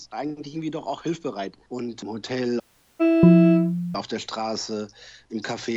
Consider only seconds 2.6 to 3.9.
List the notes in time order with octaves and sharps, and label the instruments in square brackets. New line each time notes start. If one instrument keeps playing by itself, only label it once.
[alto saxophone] E4
[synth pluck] F3